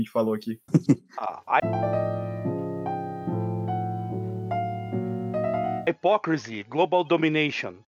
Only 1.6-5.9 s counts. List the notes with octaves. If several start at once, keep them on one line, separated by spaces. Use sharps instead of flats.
A2 F3 E5
G5
D5
D#5
C#3 F3
G5
A2 F3
F#5
A2 F#3
F5
A#2 F#3
D#5
E5
F5
F#5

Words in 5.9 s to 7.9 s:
Hypocrisy, Global Domination.